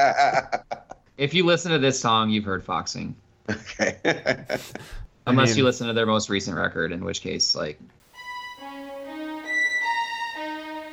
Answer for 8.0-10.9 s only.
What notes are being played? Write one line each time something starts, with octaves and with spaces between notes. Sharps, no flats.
B5
C#4
D#4
B6
A#5
D#4